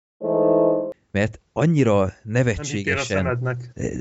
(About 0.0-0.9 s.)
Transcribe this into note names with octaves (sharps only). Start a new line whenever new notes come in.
E3 G#3 A3 D#4 C5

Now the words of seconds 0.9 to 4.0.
mert annyira nevetségesen...